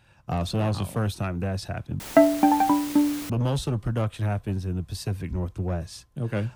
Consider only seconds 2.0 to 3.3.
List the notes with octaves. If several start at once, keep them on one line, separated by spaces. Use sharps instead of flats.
D4 E5
D4 G5
A5
G5
D4 B5
D4